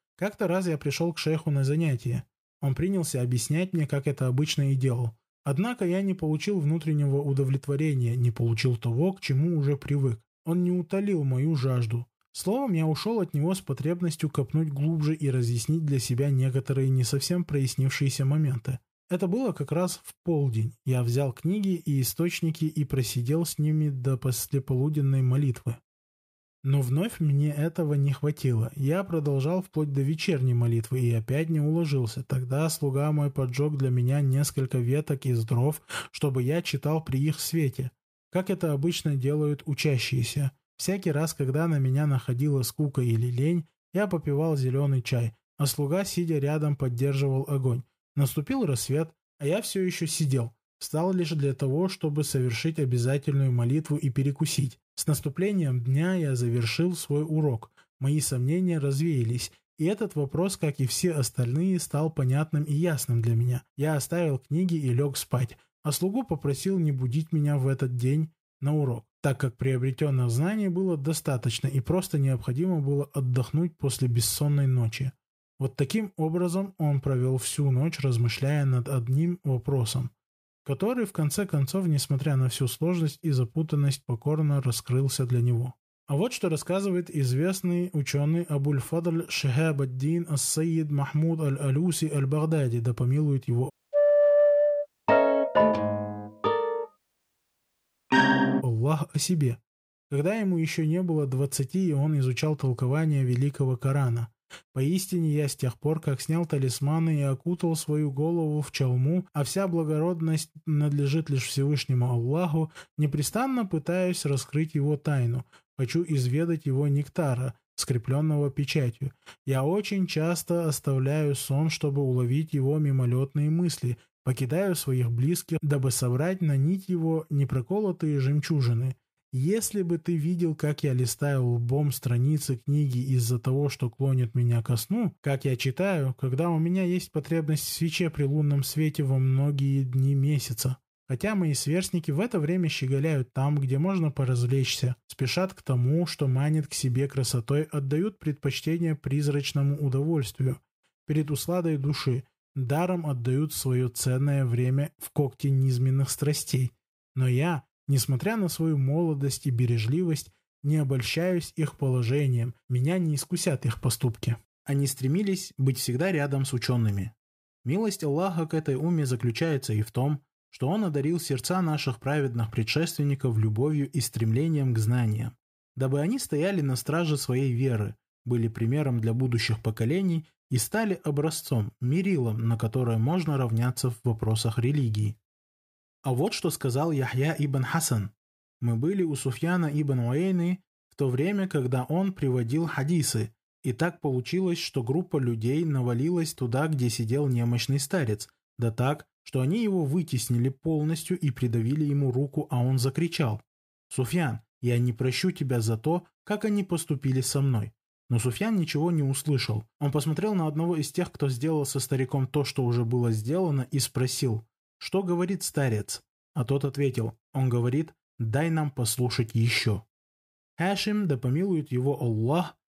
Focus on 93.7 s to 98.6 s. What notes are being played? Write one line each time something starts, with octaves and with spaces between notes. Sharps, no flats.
D5
C#4 A4 B4 D#5 E5 A#5
D#2 A3 C5 D#5 B5
F2 G#2
A4 A#4 D5 D#6
C#2 C3 A#5 G6 G#6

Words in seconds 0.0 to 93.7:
Как-то раз я пришел к шейху на занятие. Он принялся объяснять мне, как это обычно и делал. Однако я не получил внутреннего удовлетворения, не получил того, к чему уже привык. Он не утолил мою жажду. Словом, я ушел от него с потребностью копнуть глубже и разъяснить для себя некоторые не совсем прояснившиеся моменты. Это было как раз в полдень. Я взял книги и источники и просидел с ними до послеполуденной молитвы. Но вновь мне этого не хватило. Я продолжал вплоть до вечерней молитвы и опять не уложился. Тогда слуга мой поджег для меня несколько веток из дров, чтобы я читал при их свете, как это обычно делают учащиеся. Всякий раз, когда на меня находила скука или лень, я попивал зеленый чай, а слуга, сидя рядом, поддерживал огонь. Наступил рассвет, а я все еще сидел. Встал лишь для того, чтобы совершить обязательную молитву и перекусить. С наступлением дня я завершил свой урок. Мои сомнения развеялись, и этот вопрос, как и все остальные, стал понятным и ясным для меня. Я оставил книги и лег спать, а слугу попросил не будить меня в этот день на урок, так как приобретенных знаний было достаточно и просто необходимо было отдохнуть после бессонной ночи. Вот таким образом он провел всю ночь, размышляя над одним вопросом, который, в конце концов, несмотря на всю сложность и запутанность, покорно раскрылся для него. А вот что рассказывает известный ученый Абуль-Фадль Шихаб-ад-Дин Ас-Сайид Махмуд Аль-Алюси Аль-Багдади, да помилует его